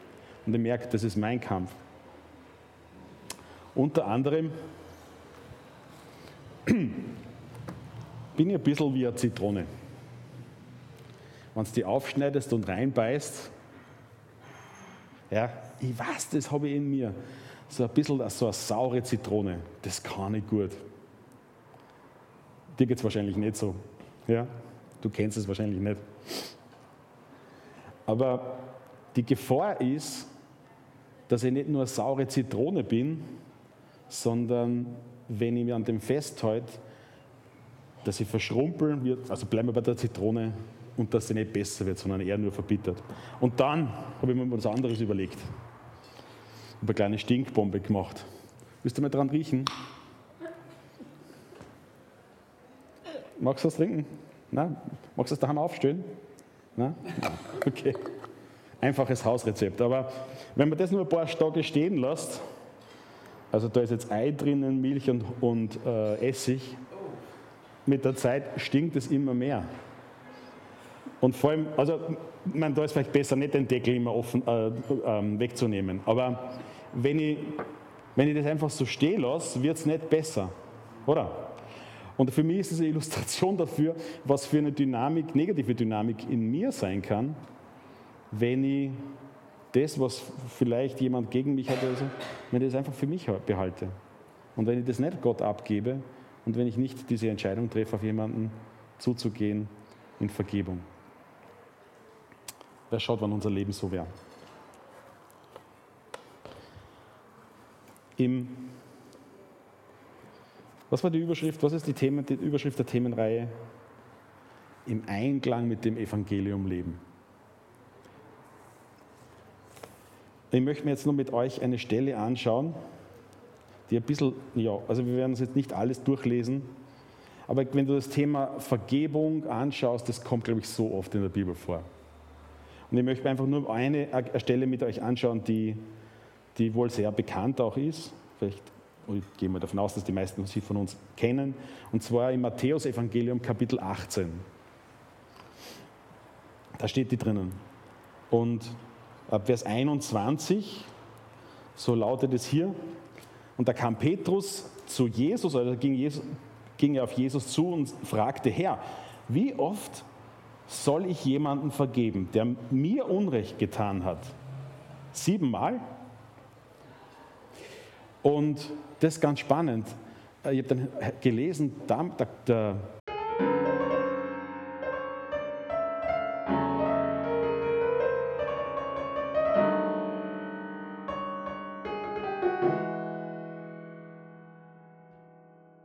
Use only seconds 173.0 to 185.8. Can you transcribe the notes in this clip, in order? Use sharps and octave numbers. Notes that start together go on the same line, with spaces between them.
G#4
A4
A#4
F#2 D3 F#3 B4
C5
C#5
C5
C5
C#5
D5
E5
E5
F5
E2 C#3 F#3 A3
D#5
E5
A#4
G#4
A#4
B4
C5
D5
C#5
D5
C#5
C#5
D5
D#5
E5
G2 D#3 F#3 A3 D#5
C#5
C#5
G#4
G#4
G#4
G4
F#4
E3 G#3 F#4